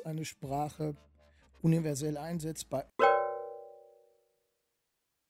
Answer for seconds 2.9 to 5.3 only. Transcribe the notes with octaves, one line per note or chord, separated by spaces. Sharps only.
F#4 A#4 B4 C#5 D5 G5